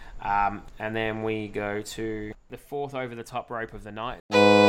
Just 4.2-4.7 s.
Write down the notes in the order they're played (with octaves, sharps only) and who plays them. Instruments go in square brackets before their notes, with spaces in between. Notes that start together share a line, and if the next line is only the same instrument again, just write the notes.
[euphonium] G#2 [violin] B4